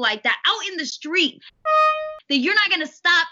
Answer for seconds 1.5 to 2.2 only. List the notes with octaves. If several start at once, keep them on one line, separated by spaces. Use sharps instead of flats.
D#5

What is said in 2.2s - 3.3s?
that you're not going to stop